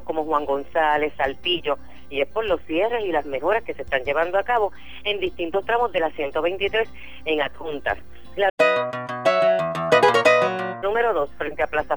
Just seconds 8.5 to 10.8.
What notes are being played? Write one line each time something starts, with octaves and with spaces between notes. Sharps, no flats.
F#3 B4 D#5
B2
B2
B2
F#3 C#5 E5
F#3
E2
E2
A#2 B4 D#5
G#4 B4
A#2
A#4 C#5
A#2 B4 D#5
F#3
A#2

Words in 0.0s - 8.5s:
como Juan González, Saltillo, y es por los cierres y las mejoras que se están llevando a cabo en distintos tramos de la 123 en adjuntas. La